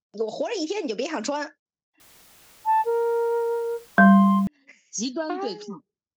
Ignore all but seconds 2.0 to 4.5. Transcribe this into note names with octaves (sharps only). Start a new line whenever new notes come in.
A5
A#4
G3 C6